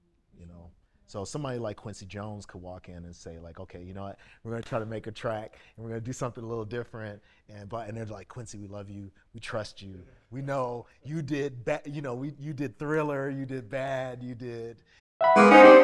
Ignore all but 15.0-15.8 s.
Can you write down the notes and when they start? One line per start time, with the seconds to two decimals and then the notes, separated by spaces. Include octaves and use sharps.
15.21 E5 F#5 B5
15.36 E3 G#3 A#3 B3 C6 D6
15.51 C#4 D#4 C5 F#5
15.63 C4 D4 D#4 G4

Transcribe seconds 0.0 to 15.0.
You know. So somebody like Quincy Jones could walk in and say like, okay, you know what, we're gonna try to make a track and we're gonna do something a little different, and but and they're like, Quincy, we love you, we trust you, we know you did bad, you know, we you did Thriller, you did Bad, you did,